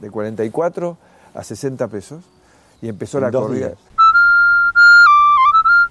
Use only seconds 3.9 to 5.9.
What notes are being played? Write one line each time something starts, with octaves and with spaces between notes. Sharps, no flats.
E6
F6
F6
D6
C6
D6
E6
E6
F6